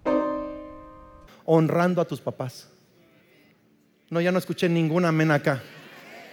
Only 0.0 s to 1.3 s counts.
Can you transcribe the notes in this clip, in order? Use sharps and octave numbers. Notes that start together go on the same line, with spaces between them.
C4 D#4 C5 D5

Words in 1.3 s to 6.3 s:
Honrando a tus papás. No, ya no escuché ningún amén acá.